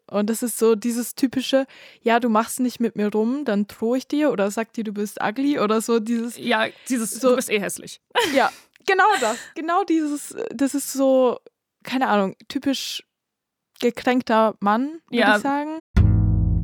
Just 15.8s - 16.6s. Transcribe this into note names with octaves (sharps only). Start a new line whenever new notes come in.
G#1 E2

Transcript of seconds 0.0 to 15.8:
Und das ist so dieses typische, ja, du machst nicht mit mir rum, dann drohe ich dir oder sag dir, du bist ugly oder so dieses. Ja, dieses, so, du bist eh hässlich. Ja, genau das. Genau dieses, das ist so, keine Ahnung, typisch gekränkter Mann, würde ja, ich sagen.